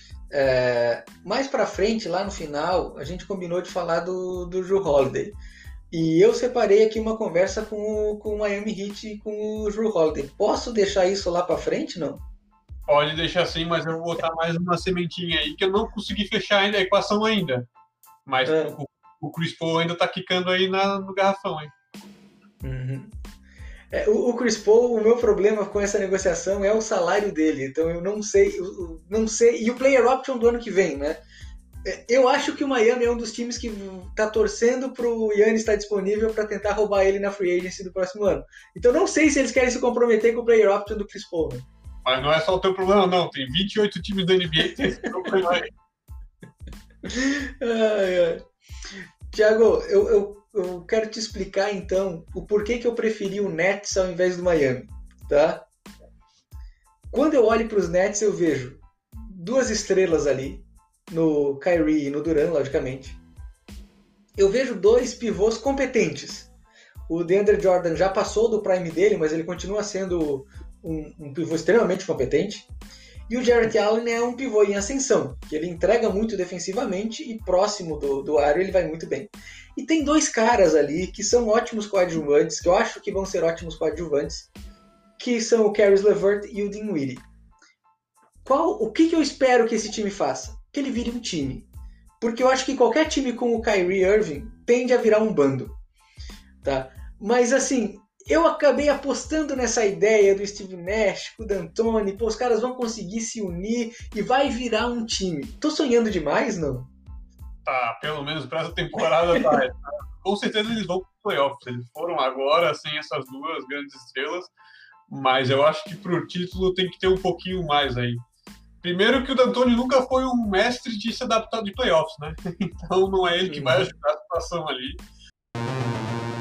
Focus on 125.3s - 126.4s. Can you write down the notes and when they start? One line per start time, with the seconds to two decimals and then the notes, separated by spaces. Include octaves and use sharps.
125.55 A#2
125.68 C3
125.81 A#2
125.94 A2
126.08 A#2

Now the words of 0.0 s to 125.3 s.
É, mais para frente, lá no final, a gente combinou de falar do, do Drew Holiday. E eu separei aqui uma conversa com, o, com o Miami Heat e com o Drew Holiday. Posso deixar isso lá para frente, não? Pode deixar sim, mas eu vou botar mais uma sementinha aí que eu não consegui fechar ainda a equação ainda. Mas é. o, o, Chris Paul ainda tá quicando aí na, no garrafão, hein? Uhum. É, o, o, Chris Paul, o meu problema com essa negociação é o salário dele. Então eu não sei, eu não sei. E o player option do ano que vem, né? É, eu acho que o Miami é um dos times que está torcendo para o Yannis estar disponível para tentar roubar ele na free agency do próximo ano. Então não sei se eles querem se comprometer com o player option do Chris Paul. Né? Mas não é só o teu problema, não. Tem 28 times da NBA que tem esse problema aí. ai, ai. Tiago, eu, eu, eu quero te explicar então o porquê que eu preferi o Nets ao invés do Miami, tá? Quando eu olho para os Nets, eu vejo duas estrelas ali, no Kyrie e no Duran, logicamente. Eu vejo dois pivôs competentes. O DeAndre Jordan já passou do prime dele, mas ele continua sendo um, um pivô extremamente competente. E o Jarrett Allen é um pivô em ascensão, que ele entrega muito defensivamente e próximo do, do aro ele vai muito bem. E tem dois caras ali que são ótimos coadjuvantes, que eu acho que vão ser ótimos coadjuvantes, que são o Caris LeVert e o Dinwiddie. Qual, o que, que eu espero que esse time faça? Que ele vire um time. Porque eu acho que qualquer time com o Kyrie Irving tende a virar um bando. Tá? Mas assim, eu acabei apostando nessa ideia do Steve Nash, com o D'Antoni, pô, os caras vão conseguir se unir e vai virar um time. Tô sonhando demais, não? Tá, pelo menos para essa temporada tá. Com certeza eles vão pro playoffs. Eles foram agora sem essas duas grandes estrelas, mas eu acho que pro título tem que ter um pouquinho mais aí. Primeiro que o D'Antoni nunca foi um mestre de se adaptar de playoffs, né? Então não é ele que vai ajudar a situação ali